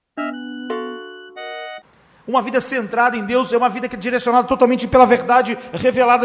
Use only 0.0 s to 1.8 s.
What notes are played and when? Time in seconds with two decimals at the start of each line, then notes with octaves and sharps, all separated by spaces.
0.17 B3 D4 D#5 E5 F6
0.33 F#6
0.70 F#4 A4 F5 C6
1.36 A#4 D#5 F#5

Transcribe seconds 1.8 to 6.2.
Uma vida centrada em Deus é uma vida que é direcionada totalmente pela verdade revelada